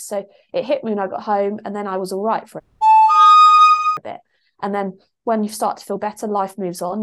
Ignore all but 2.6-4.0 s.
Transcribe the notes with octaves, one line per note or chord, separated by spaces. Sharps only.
A5
D#6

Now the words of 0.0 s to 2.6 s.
So it hit me when I got home, and then I was all right for